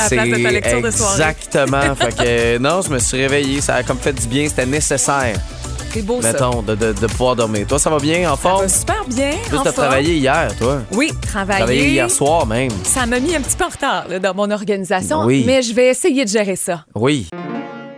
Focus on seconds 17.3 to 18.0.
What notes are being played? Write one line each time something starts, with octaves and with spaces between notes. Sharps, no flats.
F3
F4
D3
A#3
C#4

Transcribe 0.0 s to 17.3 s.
à la place de ta lecture de soirée. exactement. fait que non, je me suis réveillé. Ça a comme fait du bien. C'était nécessaire, C'est beau ça. mettons, de, de, de pouvoir dormir. Toi, ça va bien, en Ça forme? va super bien. En t'as travaillé hier, toi. Oui, travailler. Travaillé hier soir même. Ça m'a mis un petit peu en retard là, dans mon organisation, Oui. mais je vais essayer de gérer ça. Oui.